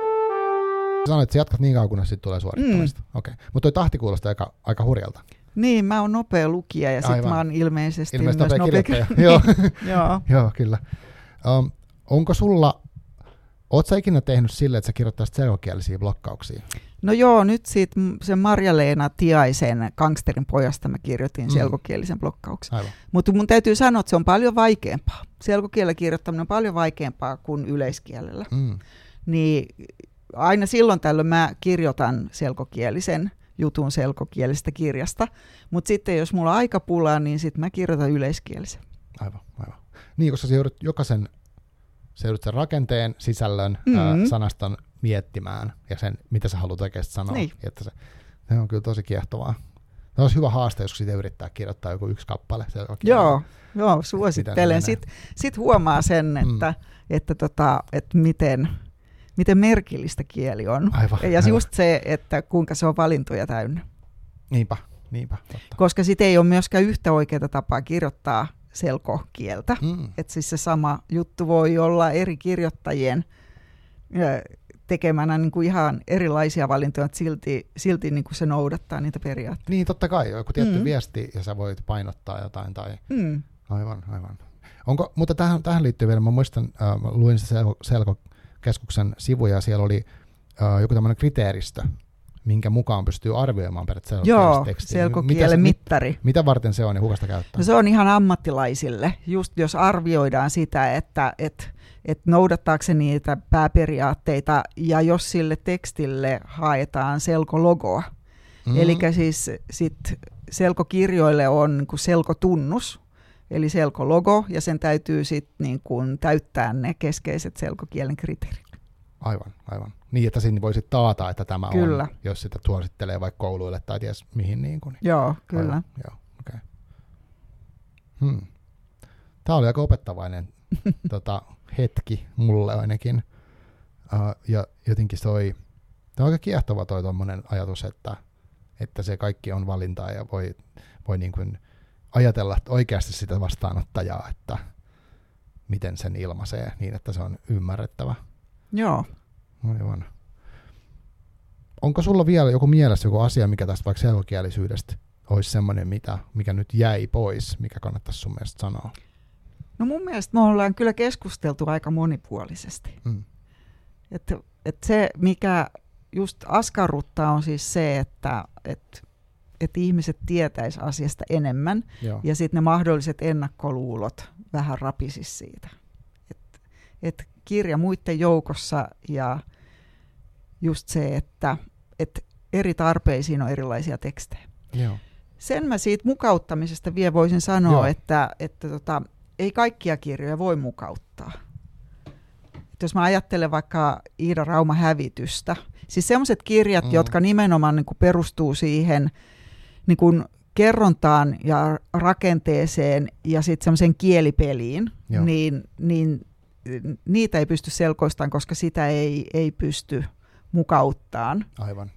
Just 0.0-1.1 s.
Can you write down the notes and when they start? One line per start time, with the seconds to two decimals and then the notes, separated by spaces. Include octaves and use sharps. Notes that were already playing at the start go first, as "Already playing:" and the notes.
Already playing: A4
0.29 G4